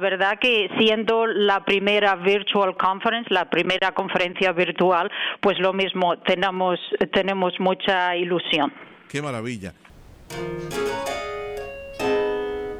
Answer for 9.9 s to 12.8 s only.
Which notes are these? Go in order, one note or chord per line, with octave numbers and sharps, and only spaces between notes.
D#3 F3
A#3 C#4 D4 G#4 A4
C#4 B4 C#5 A#5
G#4 D5 D#5 F5 F#5 G#5
C#5
B3 C4 D#4 G#4 D#5 A5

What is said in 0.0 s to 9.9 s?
verdad que siendo la primera virtual conference, la primera conferencia virtual, pues lo mismo, tenemos, tenemos mucha ilusión. Qué maravilla.